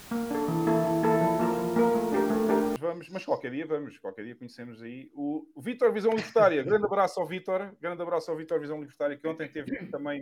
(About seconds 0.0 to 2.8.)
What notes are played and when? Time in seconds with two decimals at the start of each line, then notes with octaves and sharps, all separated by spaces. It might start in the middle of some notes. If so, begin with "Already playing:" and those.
0.11 A#3
0.31 D4 A4
0.48 E3
0.67 A#3 E4 A4
0.85 E3
1.03 A#3 E4 A4
1.21 F3
1.39 A#3 F4 A#4
1.58 F3
1.76 A#3 F4 A#4
1.94 A3
2.12 D4 G4 A#4
2.30 A3
2.49 D4 G4 A#4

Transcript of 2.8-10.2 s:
vamos, mas qualquer dia vamos, qualquer dia conhecemos aí o, o Vitor Visão Libertária. grande abraço ao Vitor, grande abraço ao Vitor Visão Libertária, que ontem teve também